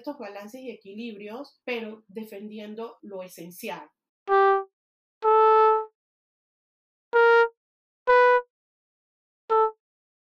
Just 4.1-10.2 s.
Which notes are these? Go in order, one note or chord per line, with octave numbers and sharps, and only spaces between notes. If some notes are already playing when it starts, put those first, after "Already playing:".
G4
A4
A#4
B4
A4